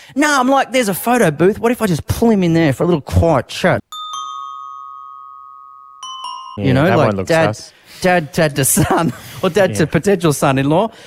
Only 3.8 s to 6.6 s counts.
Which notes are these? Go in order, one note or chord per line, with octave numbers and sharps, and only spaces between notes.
D#6
C#6
C6
B5